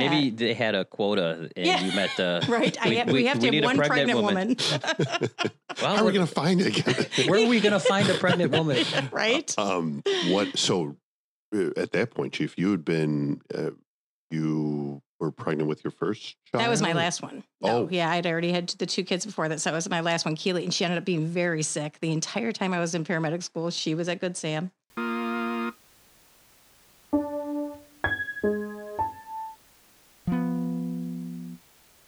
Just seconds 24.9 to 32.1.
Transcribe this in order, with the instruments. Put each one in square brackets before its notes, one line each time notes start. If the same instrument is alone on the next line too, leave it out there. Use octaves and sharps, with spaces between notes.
[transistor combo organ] A#3 F4 D#6
[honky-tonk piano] D4
G#6
G#3
A5
[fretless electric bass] F3 B3